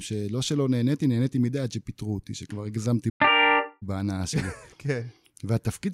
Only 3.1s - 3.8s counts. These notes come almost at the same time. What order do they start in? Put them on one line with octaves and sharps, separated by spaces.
D4 G4 A#4